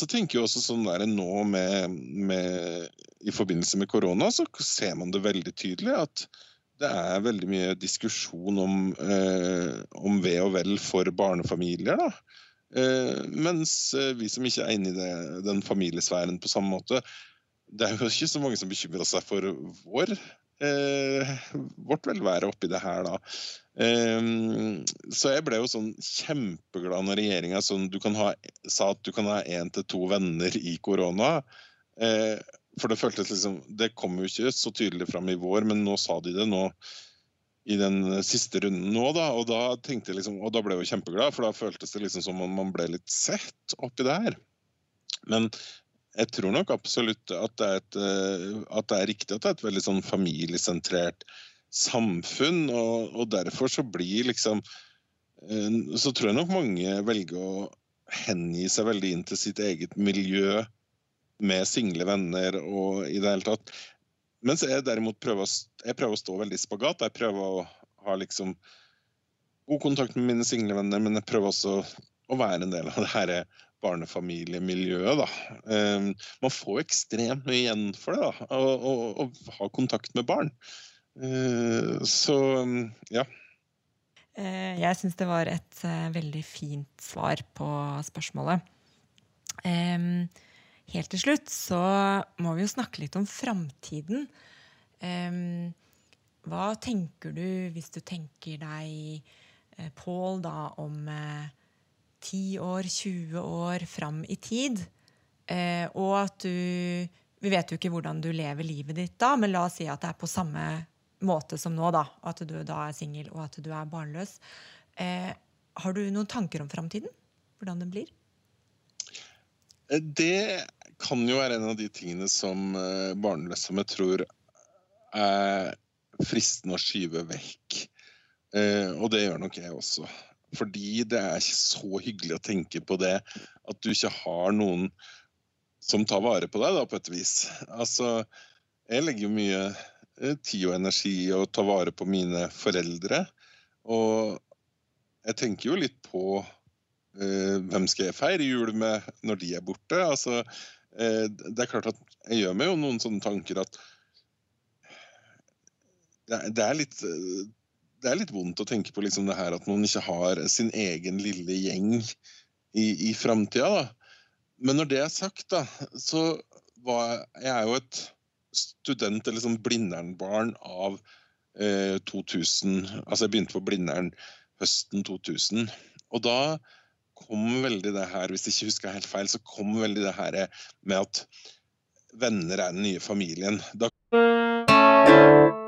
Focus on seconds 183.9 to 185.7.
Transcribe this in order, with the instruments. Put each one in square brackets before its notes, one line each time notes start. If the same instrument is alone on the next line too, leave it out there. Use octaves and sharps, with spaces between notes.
[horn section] A#3
[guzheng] A3 [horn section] C#4
[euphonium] D3 [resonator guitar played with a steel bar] E4 C5 D5